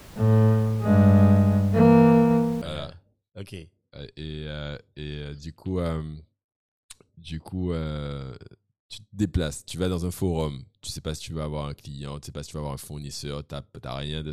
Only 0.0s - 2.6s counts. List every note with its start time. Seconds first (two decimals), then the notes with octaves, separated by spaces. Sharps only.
0.16 A2
0.82 G2 G#3
1.74 E3 A#3